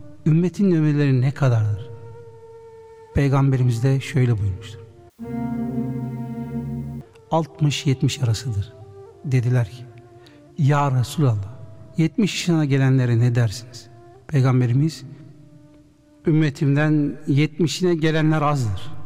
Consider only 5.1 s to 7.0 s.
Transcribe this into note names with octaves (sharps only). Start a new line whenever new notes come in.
D2 C3 A#3
A#3
D2 C#3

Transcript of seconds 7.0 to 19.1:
60-70 arasıdır. Dediler ki Ya Resulallah 70 yaşına gelenlere ne dersiniz? Peygamberimiz ümmetimden 70'ine gelenler azdır.